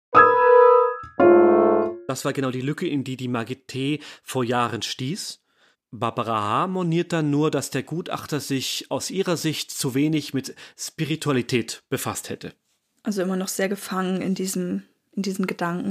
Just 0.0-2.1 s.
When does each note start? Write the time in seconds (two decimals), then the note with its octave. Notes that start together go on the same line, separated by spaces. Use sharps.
0.15 A#4 B4 D#6 E6 G#6
1.20 G#2 A3 F4 C#5